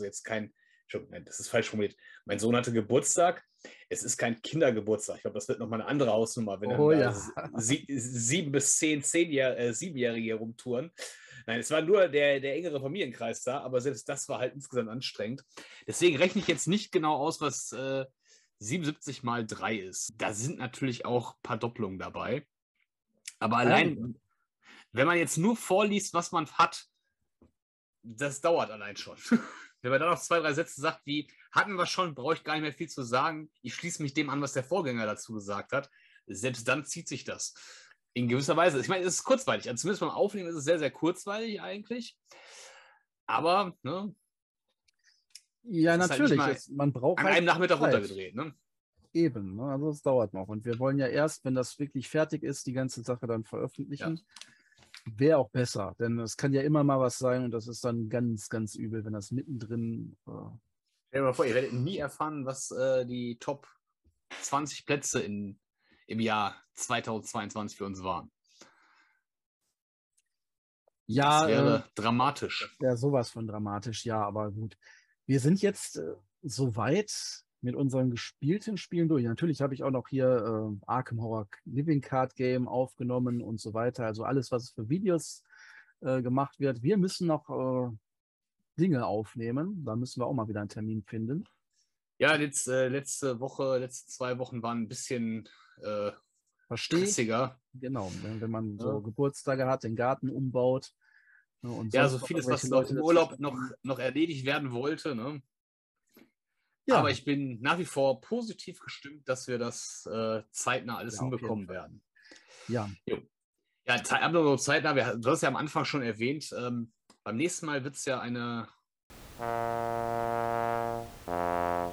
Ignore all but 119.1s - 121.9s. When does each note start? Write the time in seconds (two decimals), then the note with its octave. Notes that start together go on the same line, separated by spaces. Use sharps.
119.41 A#2
121.27 F2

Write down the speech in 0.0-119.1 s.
jetzt kein, das ist falsch formuliert. Mein Sohn hatte Geburtstag. Es ist kein Kindergeburtstag. Ich glaube, das wird nochmal eine andere Hausnummer, wenn Oh, dann ja. sie, sieben bis zehn, zehnjähr, äh, siebenjährige rumtouren. Nein, es war nur der, der engere Familienkreis da, aber selbst das war halt insgesamt anstrengend. Deswegen rechne ich jetzt nicht genau aus, was äh, 77 mal 3 ist. Da sind natürlich auch ein paar Doppelungen dabei. Aber allein, wenn man jetzt nur vorliest, was man hat, das dauert allein schon. Wenn man dann noch zwei, drei Sätze sagt, wie hatten wir schon, brauche ich gar nicht mehr viel zu sagen. Ich schließe mich dem an, was der Vorgänger dazu gesagt hat. Selbst dann zieht sich das. In gewisser Weise. Ich meine, es ist kurzweilig. Also zumindest beim Aufnehmen ist es sehr, sehr kurzweilig eigentlich. Aber ne, Ja, Das halt natürlich. es, man braucht an halt einem Nachmittag Zeit. runtergedreht. Ne? Eben, ne? also es dauert noch. Und wir wollen ja erst, wenn das wirklich fertig ist, die ganze Sache dann veröffentlichen. Wäre auch besser, denn es kann ja immer mal was sein und das ist dann ganz, ganz übel, wenn das mittendrin. Äh, Stell dir mal vor, ihr werdet nie erfahren, was äh, die Top 20 Plätze in, im Jahr 2022 für uns waren. ja, Das wäre äh, dramatisch. ja, sowas von dramatisch, ja, aber gut. Wir sind jetzt äh, soweit mit unseren gespielten Spielen durch. Natürlich habe ich auch noch hier äh, Arkham Horror Living Card Game aufgenommen und so weiter. Also alles, was für Videos äh, gemacht wird. Wir müssen noch äh, Dinge aufnehmen. Da müssen wir auch mal wieder einen Termin finden. Ja, jetzt, äh, letzte Woche, letzte zwei Wochen waren ein bisschen äh, stressiger. Genau, ne, wenn man so Ja. Geburtstage hat, den Garten umbaut. Ne, Ja, so vieles, was Leute im Urlaub noch, noch erledigt werden wollte. Ne? Ja, Aber ich bin nach wie vor positiv gestimmt, dass wir das äh, zeitnah alles Ja, hinbekommen werden. ja, Ja, Ze- aber zeitnah, wir, du hast ja am Anfang schon erwähnt, ähm, beim nächsten Mal wird es ja eine